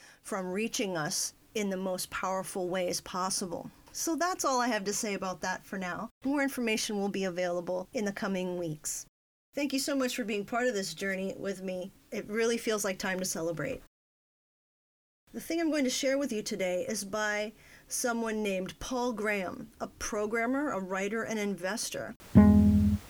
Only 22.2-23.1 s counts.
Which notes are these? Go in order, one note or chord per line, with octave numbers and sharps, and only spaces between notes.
G1 E2 G#3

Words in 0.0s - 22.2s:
from reaching us in the most powerful ways possible. So that's all I have to say about that for now. More information will be available in the coming weeks. Thank you so much for being part of this journey with me. It really feels like time to celebrate. The thing I'm going to share with you today is by someone named Paul Graham, a programmer, a writer, and investor.